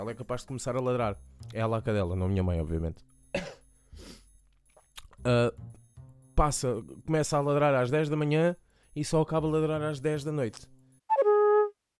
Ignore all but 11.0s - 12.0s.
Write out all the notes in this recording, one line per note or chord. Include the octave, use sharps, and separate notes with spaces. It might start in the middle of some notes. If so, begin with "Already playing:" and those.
A5
C#5
G#4